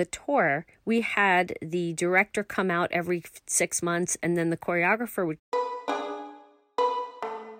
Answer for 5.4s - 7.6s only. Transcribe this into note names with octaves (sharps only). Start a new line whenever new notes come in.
B4
D4 G#4
B4
A3